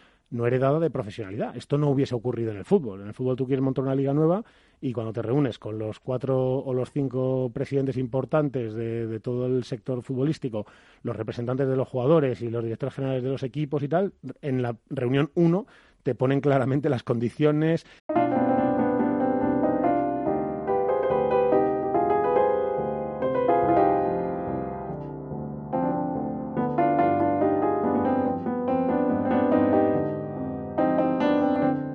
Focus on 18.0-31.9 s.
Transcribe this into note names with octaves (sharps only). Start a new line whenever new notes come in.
D#4
B2 D4 F4
C4
B3 D4
C4
C2 B3 D4
B3 D4
G3 B3 D4
C4
C2 B3 D4
C4 D#4
C3 D4 F4
D2 D#4 G4
G3 G4 B4
G#4 C5
C5
D2 G4 B4
G4 B4
C3 D#4 G4
G4
D2 F4 G#4
G#4
B4
G3 G#4 C5
D2
C3 C5
B4
F4 G#4
C2
F4
D#4 G4
F3
C2
D3
D2
F3 C4
D4
C4
D2
D3 B3
D4 F4
G2 D4 F4
D4 F4
G3 D#4 G4
F4 G#4
G2 B3 D4
B3
C4
F3 C4
B3
F3 C4
B3 D4
G#2 B3
C4
B3 D4
G#2 C4 D#4
D#4 G4
D3
F2
F3 C4 D#4
C4 D#4
F2 B3 D4
C4
D4
D3 C4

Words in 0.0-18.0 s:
no heredada de profesionalidad. Esto no hubiese ocurrido en el fútbol. En el fútbol tú quieres montar una liga nueva y cuando te reúnes con los cuatro o los cinco presidentes importantes de, todo el sector futbolístico, los representantes de los jugadores y los directores generales de los equipos y tal, en la reunión uno te ponen claramente las condiciones,